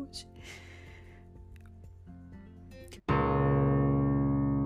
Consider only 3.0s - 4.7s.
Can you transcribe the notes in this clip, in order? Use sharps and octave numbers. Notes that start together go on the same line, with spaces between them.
C#2 A#2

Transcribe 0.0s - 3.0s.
hoje que